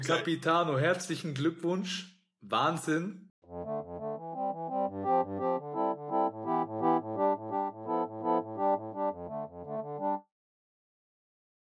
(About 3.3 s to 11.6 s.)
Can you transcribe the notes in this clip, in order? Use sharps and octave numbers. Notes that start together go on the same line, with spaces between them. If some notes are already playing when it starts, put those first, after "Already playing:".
F2
D3 A3
F2
D3 A3
E3
G3 C4
E3
G3 C4
G2
F3 C4 G4
G2
F3 C4 G4
D3
G3 C4 E4 A4
D3
G3 C4 E4 A4
A2
E3 B3 E4 G4
A2
E3 B3 E4 G4
A2
G3 D4 G4
A2
G3 D4 G4
A2
F3 B3 E4 A4
A2
F3 B3 E4 A4
A2
G3 D4 G4
A2
G3 D4 G4
F2
D3 A3
F2
D3 A3
D3
G3 D4